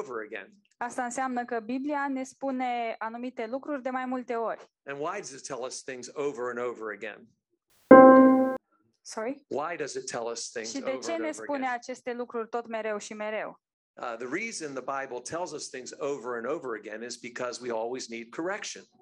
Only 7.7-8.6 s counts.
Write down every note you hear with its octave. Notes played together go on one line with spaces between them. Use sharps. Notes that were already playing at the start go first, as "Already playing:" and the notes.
C4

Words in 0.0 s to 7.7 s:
over again. Asta înseamnă că Biblia ne spune anumite lucruri de mai multe ori. And why does it tell us things over and over again?